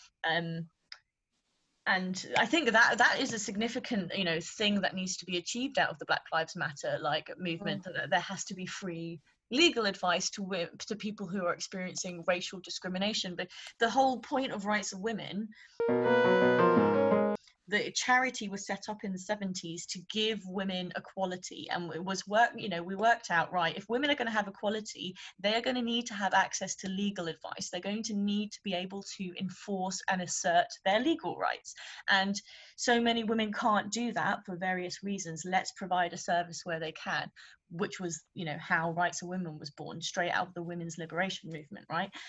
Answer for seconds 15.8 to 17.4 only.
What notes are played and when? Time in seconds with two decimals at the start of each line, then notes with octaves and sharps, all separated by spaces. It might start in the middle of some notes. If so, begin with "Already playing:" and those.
Already playing: A#4
15.88 B2
16.05 A#3 B4
16.24 F#3
16.41 B2
16.58 F3 A#4
16.77 G#2
16.94 C#4
17.11 G#3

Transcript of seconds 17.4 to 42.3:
the charity was set up in the 70s to give women equality. And it was work you know we worked out right if women are going to have equality they're going to need to have access to legal advice. They're going to need to be able to enforce and assert their legal rights. And so many women can't do that for various reasons. Let's provide a service where they can which was you know how rights of women was born straight out of the women's liberation movement right?